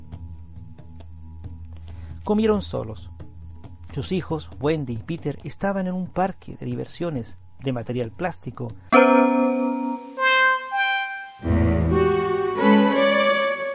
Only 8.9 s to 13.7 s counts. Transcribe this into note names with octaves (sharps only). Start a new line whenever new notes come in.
B3 C#4 B4 C5 A#5
C5
G5
G#1 E2 A2
F#4 G4
G#3 C#4 A4 B4 B5
C#5 D5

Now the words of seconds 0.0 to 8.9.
Comieron solos. Sus hijos, Wendy y Peter, estaban en un parque de diversiones de material plástico